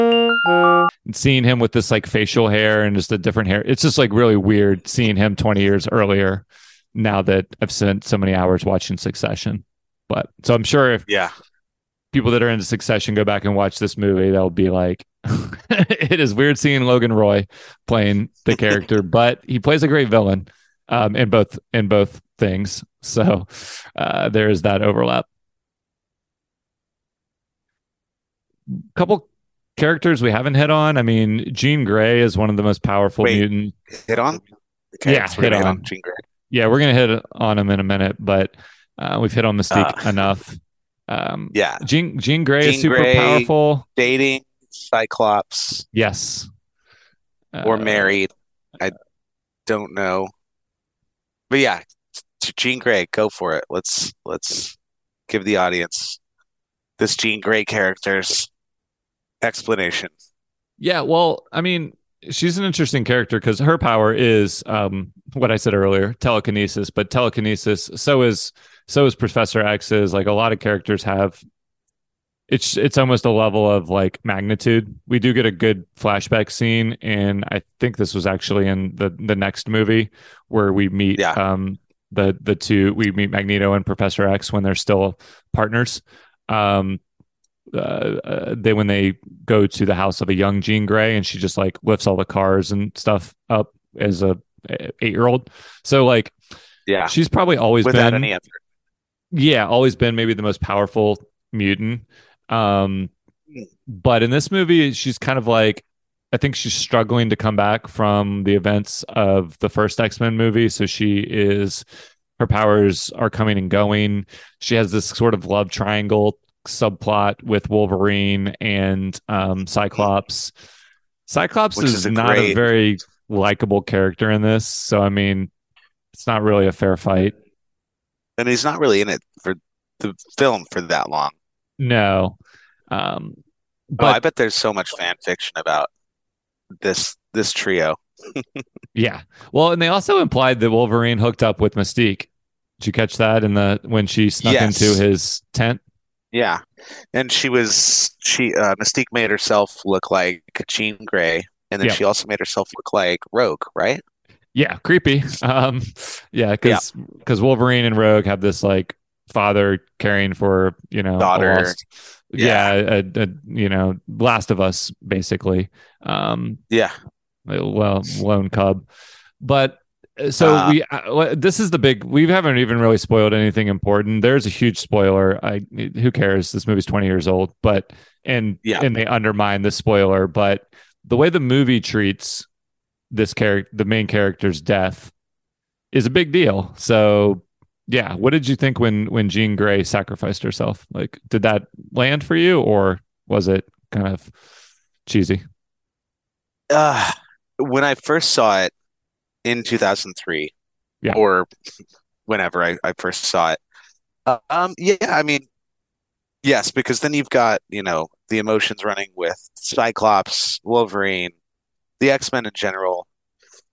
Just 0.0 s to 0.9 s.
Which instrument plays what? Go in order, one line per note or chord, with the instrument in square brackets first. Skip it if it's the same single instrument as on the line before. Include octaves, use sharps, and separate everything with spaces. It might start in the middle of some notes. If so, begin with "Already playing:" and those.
Already playing: [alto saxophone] A#3
[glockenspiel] F7
F6
[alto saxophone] F3 [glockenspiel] G#5
[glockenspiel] D6